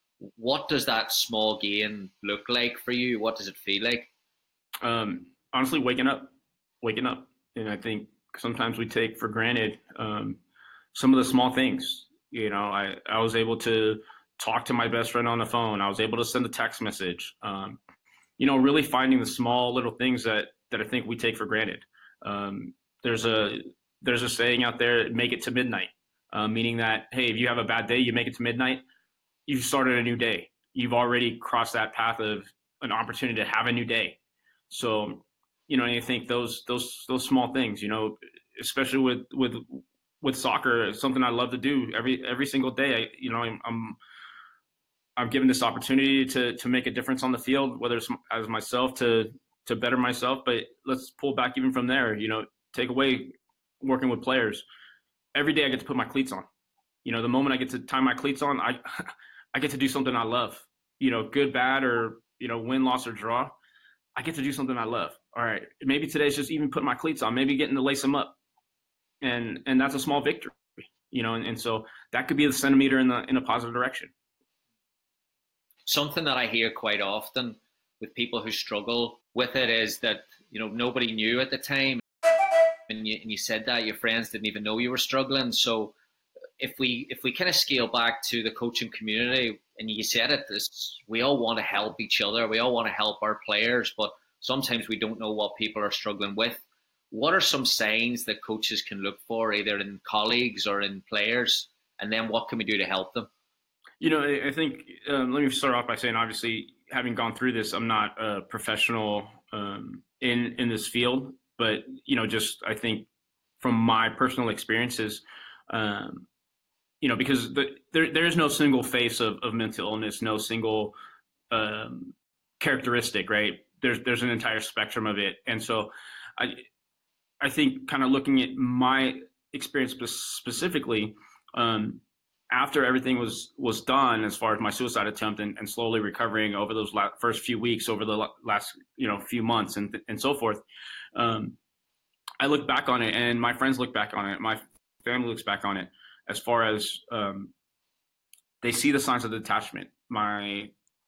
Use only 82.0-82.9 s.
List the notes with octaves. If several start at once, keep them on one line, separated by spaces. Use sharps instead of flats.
E5
G5
E5